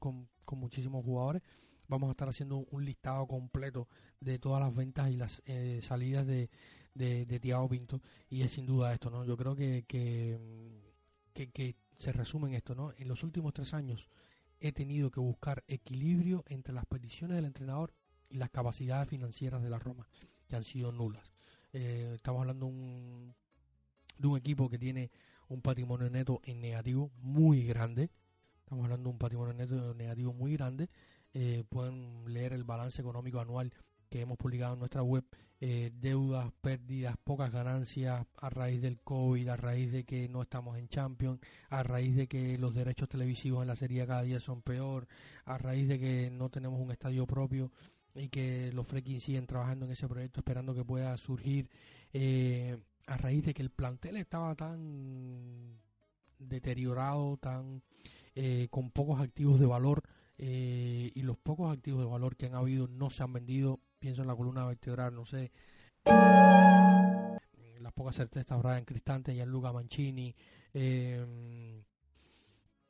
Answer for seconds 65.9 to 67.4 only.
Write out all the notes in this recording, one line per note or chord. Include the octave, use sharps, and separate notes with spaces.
F#3 A3 A#4 D5 G#5